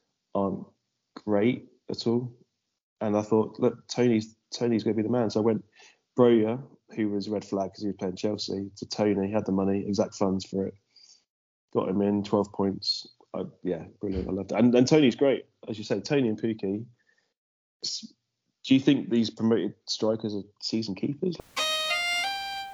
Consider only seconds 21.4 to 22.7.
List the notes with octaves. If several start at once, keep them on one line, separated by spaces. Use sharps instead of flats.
D#5
F5
G5